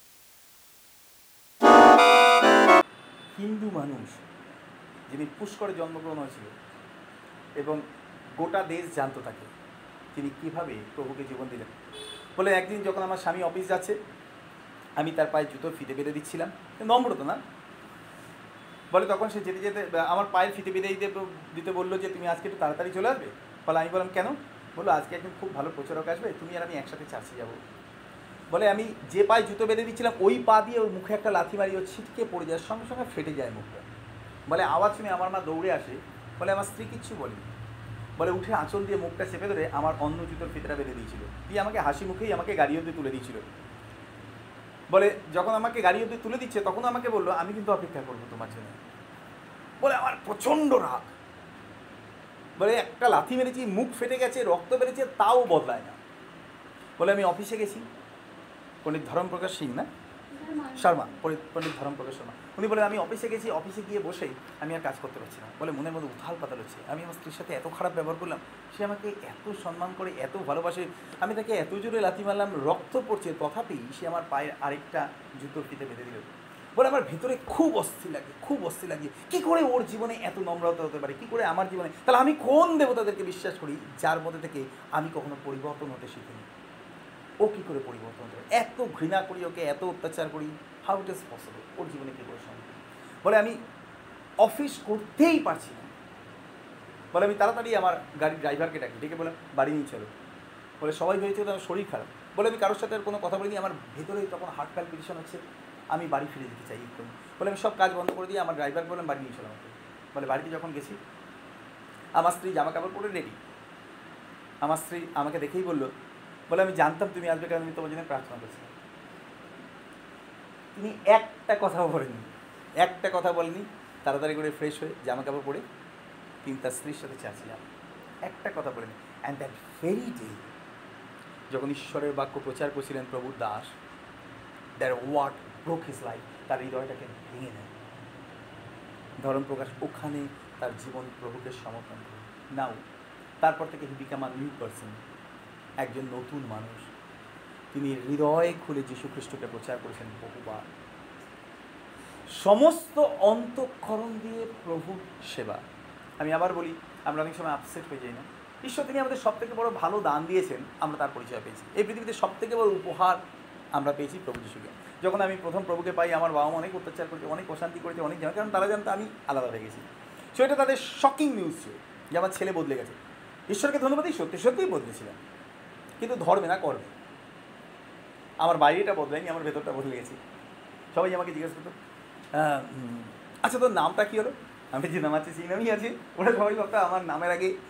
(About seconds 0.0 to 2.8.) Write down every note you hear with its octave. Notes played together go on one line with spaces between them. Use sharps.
A#3 B3 D4 D#4 F#4 G#4
B4 F5 F#5 D6 D#6
A3 C4 E4 G4 D5 F#6
D#4 F4 F#4 C#5 E5 C#6